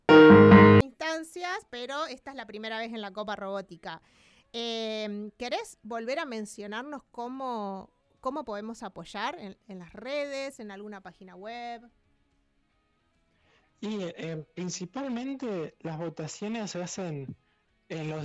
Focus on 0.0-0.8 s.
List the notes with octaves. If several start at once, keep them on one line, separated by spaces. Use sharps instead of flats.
D#3 A#4
G#2
G#2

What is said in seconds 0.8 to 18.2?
instancias, pero esta es la primera vez en la Copa Robótica. Eh, ¿Querés volver a mencionarnos cómo, cómo podemos apoyar en, en las redes, en alguna página web? Y eh, principalmente las votaciones se hacen en los